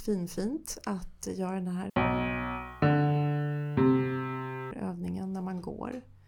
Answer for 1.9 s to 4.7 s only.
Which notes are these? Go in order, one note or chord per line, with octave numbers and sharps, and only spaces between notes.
B1
D3
C3